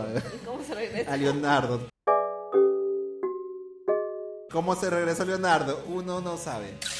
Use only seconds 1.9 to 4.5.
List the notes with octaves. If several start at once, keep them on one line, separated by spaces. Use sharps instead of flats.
G#4 B4 D5 E5 G#5 D6
C#4 G4 A4 B4 D#6
F#4
F#4 G#4 D#5